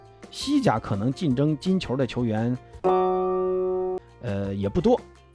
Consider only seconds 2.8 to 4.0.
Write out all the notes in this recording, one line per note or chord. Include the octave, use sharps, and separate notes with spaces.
F#3 D#5 D6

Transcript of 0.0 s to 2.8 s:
西甲可能竞争金球的球员，